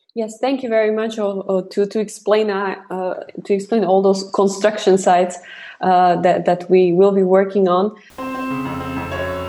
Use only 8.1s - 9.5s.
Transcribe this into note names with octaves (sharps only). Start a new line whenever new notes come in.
C4 C5
C4
C#3
F2
C4
F2
F#2 C#5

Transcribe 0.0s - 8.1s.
Yes, thank you very much to to explain uh, uh, to explain all those construction sites uh, that that we will be working on.